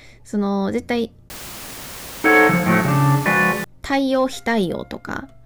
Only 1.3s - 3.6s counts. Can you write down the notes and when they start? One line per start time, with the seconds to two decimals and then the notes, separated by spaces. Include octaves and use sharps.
2.24 D#4 A4 C5 C#5 F#5
2.49 E3 F3
2.66 A2 F3 F#3 A3
2.84 C#3 D4
3.26 F3 G#3 F#4 B4 D5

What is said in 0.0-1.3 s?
その、絶対、